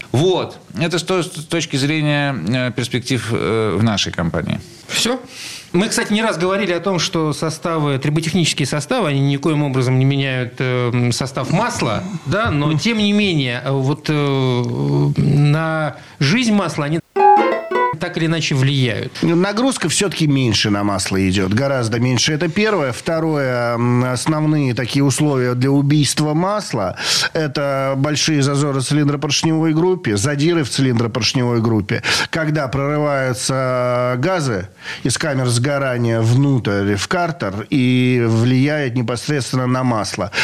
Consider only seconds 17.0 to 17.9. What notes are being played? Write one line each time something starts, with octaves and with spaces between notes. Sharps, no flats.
G4 G#5
E4 F4 A#4 C5
E5
F#4 B4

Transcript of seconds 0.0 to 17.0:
Вот. Это с точки зрения э, перспектив в нашей компании. Все? Мы, кстати, не раз говорили о том, что составы, триботехнические составы, они никоим образом не меняют э, состав масла, да, но тем не менее, вот э, на жизнь масла они